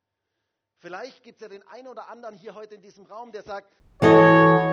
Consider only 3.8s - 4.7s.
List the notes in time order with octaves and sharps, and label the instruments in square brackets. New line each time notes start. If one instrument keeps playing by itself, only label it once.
[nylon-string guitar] E3 A4 D#5 [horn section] F#4 C#5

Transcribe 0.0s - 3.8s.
Vielleicht gibt es ja den einen oder anderen hier heute in diesem Raum, der sagt,